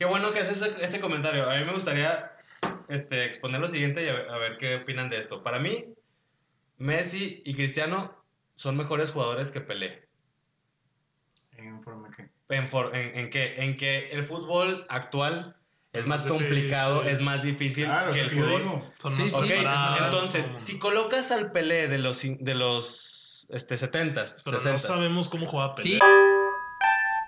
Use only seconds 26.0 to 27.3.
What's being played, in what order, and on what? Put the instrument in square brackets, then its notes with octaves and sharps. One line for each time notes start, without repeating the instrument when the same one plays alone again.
[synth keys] G4 D5 [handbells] B5 D#6 G#6
[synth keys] G5 A5